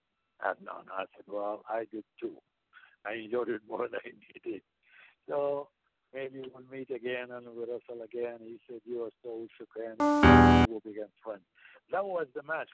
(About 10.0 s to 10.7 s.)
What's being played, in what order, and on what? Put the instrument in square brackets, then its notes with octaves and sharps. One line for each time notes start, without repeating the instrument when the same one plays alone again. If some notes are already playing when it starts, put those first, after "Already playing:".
Already playing: [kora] D4
[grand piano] E2 B2 G3